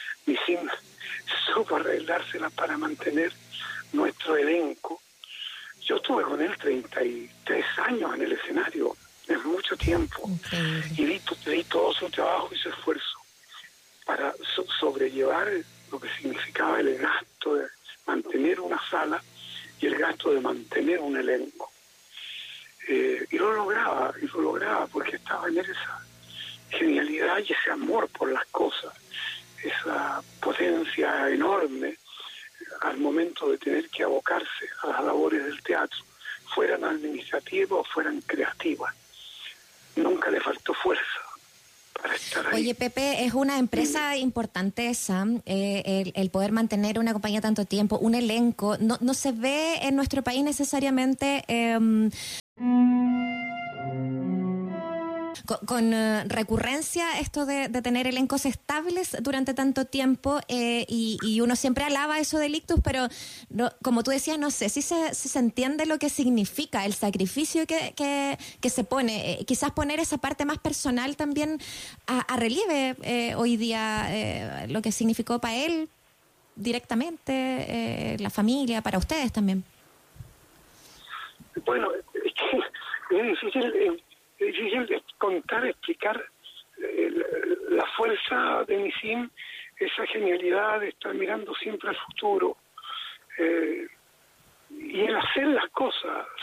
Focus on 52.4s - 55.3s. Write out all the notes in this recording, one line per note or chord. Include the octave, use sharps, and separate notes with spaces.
B3
F5
C3
F#3
E4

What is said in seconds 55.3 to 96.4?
con, eh, recurrencia esto de, tener elencos estables durante tanto tiempo eh, y, uno siempre alaba eso de Ictus, pero como tú decías, no sé si se, se entiende lo que significa el sacrificio que, que, se pone. quizás poner esa parte más personal también a, a relieve hoy día lo que significó para él directamente, eh, la familia, para ustedes también. Bueno, es, que es difícil, eh, contar, explicar eh, la, fuerza de Nisim, esa genialidad de estar mirando siempre al futuro. y el hacer las cosas,